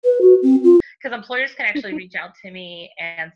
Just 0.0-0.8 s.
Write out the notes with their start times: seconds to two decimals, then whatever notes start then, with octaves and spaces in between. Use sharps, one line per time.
0.04 B4
0.21 F#4
0.42 C4
0.64 F4